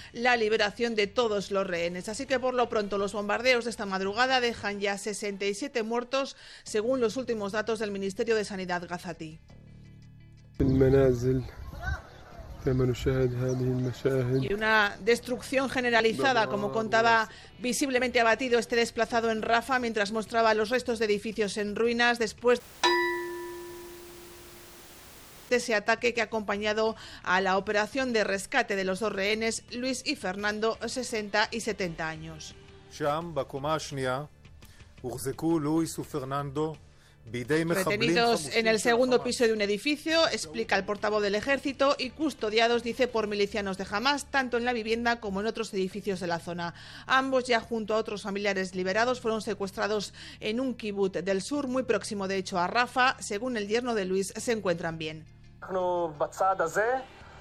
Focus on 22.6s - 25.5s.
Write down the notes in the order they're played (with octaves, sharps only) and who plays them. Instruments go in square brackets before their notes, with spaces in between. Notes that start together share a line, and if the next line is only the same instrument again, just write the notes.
[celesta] F4 A6 [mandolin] B5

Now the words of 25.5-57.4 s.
de ese ataque que ha acompañado a la operación de rescate de los dos rehenes, Luis y Fernando, 60 y 70 años. Retenidos en el segundo piso de un edificio, explica el portavoz del ejército, y custodiados, dice, por milicianos de Hamas, tanto en la vivienda como en otros edificios de la zona. Ambos, ya junto a otros familiares liberados, fueron secuestrados en un kibut del sur, muy próximo de hecho a Rafa. Según el yerno de Luis, se encuentran bien.